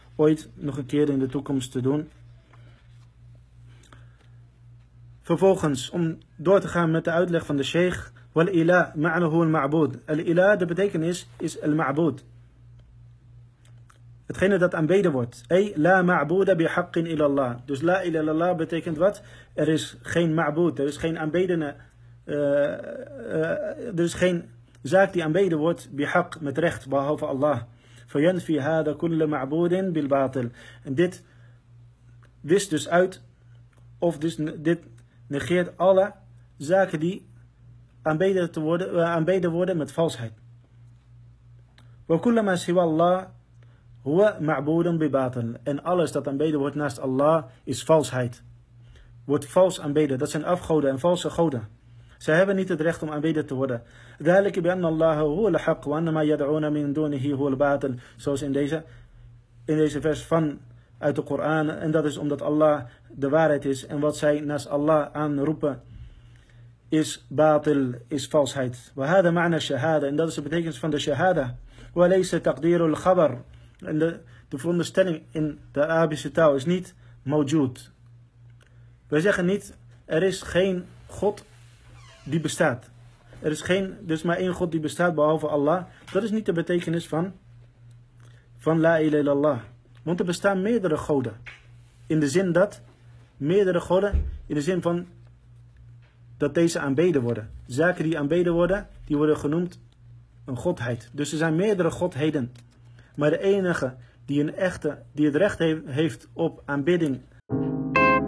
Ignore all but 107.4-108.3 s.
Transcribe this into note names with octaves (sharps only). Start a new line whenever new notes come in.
C#2 C3 D#3 G#3
D#2 C#3 G#3 C4 E4 C5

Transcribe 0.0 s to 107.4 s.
ooit nog een keer in de toekomst te doen. Vervolgens, om door te gaan met de uitleg van de sheikh. Wal ilah ma'nahu al-ma'bud. Al-ilah, de betekenis is al-ma'bud. Hetgene dat aanbeden wordt. Ey, la ma'buda bihaqqin ilallah. Dus la ilallah betekent wat? Er is geen ma'bud, er is geen aanbedene, uh, uh, er is geen zaak die aanbeden wordt bihaq, met recht, behalve Allah. Bil. En dit wist dus uit, of dus dit negeert alle zaken die aanbeden, te worden, uh, aanbeden worden met valsheid. Wa kullama siwa Allah Huwa ma'boeden bibatil. En alles dat aanbeden wordt naast Allah is valsheid. Wordt vals aanbeden. Dat zijn afgoden en valse goden. Zij hebben niet het recht om aanbeden te worden. ذلك بأن الله هو الحق وأن ما يدعون من دونه هو الباطل. Zoals in deze, in deze vers van uit de Koran. En dat is omdat Allah de waarheid is. En wat zij naast Allah aanroepen is batil, is valsheid. Wahada ma'na shahada. En dat is de betekenis van de shahada. Walaysa taqdirul khabar. En de, de veronderstelling in de Arabische taal is niet mawjood. We zeggen niet, er is geen God die bestaat. Er is geen, dus maar één God die bestaat behalve Allah. Dat is niet de betekenis van, van la ilaha illallah. Want er bestaan meerdere goden. In de zin dat, meerdere goden, in de zin van dat deze aanbeden worden. Zaken die aanbeden worden, die worden genoemd een godheid. Dus er zijn meerdere godheden. Maar de enige die, een echte, die het recht heeft op aanbidding